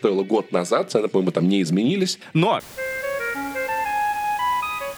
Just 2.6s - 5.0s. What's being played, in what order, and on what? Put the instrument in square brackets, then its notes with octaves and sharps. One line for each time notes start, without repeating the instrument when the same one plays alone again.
[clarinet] C5
C#5
A#4
C#4
C5
A5
G#5
G#5
B5
D#6
C#5